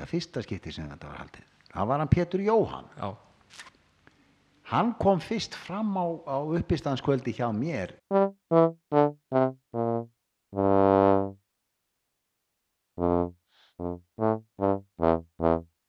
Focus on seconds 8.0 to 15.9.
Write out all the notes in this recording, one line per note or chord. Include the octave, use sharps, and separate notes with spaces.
G3
E3
D3
C3
A#2
G2
F2
F2
A2
G2
E2
E2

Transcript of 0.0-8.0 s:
eða fyrsta skipti sem þetta var haldið. Það var hann Pétur Jóhann. Já, hann kom fyrst fram á, á uppistanskvöldi hjá mér